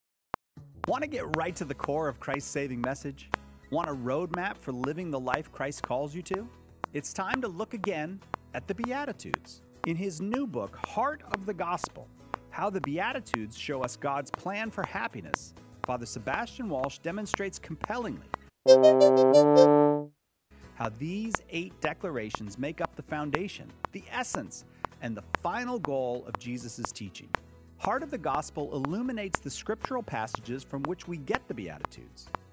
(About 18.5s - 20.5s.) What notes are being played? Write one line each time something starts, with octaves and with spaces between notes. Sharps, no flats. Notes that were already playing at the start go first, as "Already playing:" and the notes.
C3 C5
D#5
D5
C5
D3 D5
C5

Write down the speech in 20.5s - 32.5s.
how these eight declarations make up the foundation, the essence, and the final goal of Jesus' teaching. Heart of the Gospel illuminates the scriptural passages from which we get the Beatitudes,